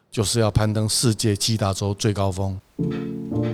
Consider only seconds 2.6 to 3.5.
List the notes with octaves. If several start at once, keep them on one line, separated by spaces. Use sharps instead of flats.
C#3 F3 A3
A#2 A3 D4 F4